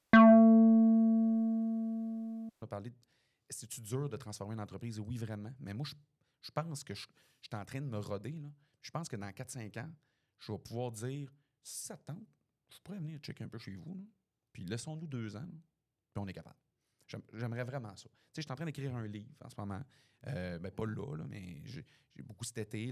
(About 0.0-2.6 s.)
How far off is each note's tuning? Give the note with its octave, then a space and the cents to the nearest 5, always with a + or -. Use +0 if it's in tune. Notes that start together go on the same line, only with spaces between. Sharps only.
A3 +35